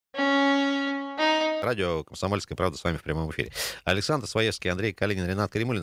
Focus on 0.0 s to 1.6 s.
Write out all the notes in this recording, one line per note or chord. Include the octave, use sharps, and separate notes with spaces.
C#4
D#4